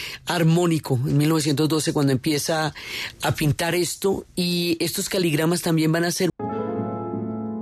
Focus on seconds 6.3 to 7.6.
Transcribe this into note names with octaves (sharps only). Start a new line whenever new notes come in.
A2 F#3 A3 G#4
A4
B4
F4
A2 F#3 A3
A2 F#3 A3